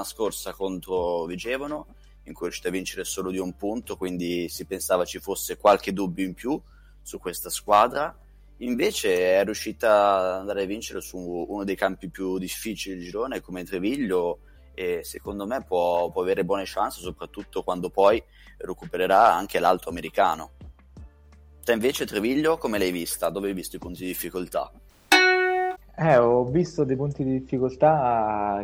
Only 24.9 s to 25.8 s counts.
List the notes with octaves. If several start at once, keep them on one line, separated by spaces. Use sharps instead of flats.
F#4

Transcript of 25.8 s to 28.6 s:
Eh, ho visto dei punti di difficoltà